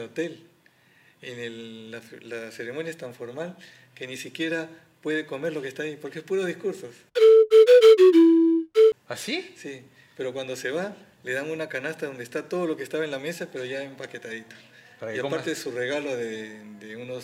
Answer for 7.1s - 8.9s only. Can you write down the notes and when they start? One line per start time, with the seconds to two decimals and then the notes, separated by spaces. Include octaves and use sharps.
7.16 B4
7.20 A4
7.51 A4
7.67 B4
7.82 A4
7.98 F#4
8.13 E4
8.76 A4